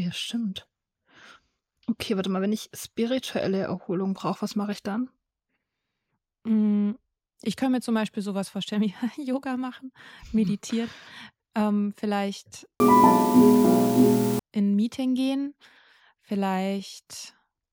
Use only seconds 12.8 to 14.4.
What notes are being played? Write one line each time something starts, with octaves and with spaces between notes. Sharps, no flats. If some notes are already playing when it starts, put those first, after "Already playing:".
Already playing: B1 B2 G#3 D6
B5
B1 A5
B2 G#3
B1
B2 G#3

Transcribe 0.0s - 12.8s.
ja, stimmt. Okay, warte mal, wenn ich spirituelle Erholung brauche, was mache ich dann? Mm, ich kann mir zum Beispiel sowas vorstellen wie Yoga machen, meditieren, ähm, vielleicht